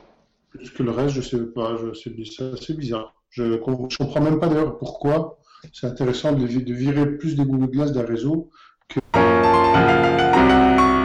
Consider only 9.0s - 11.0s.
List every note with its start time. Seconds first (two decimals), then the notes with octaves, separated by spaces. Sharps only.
9.14 F#2 F3 A#3 C#4 A#5
9.43 A5
9.53 C6
9.64 A5
9.74 F#2 C#3 F3 A#3 F#5
9.88 F5
10.03 F5
10.18 F#5
10.33 C2 C3 F#3 C4 A#5
10.49 F#5
10.78 C#6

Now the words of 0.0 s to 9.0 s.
plus que le reste, je sais pas. C'est bizarre. Je, je comprends même pas d'ailleurs pourquoi c'est intéressant de, de, virer plus des Google Glass d'un réseau que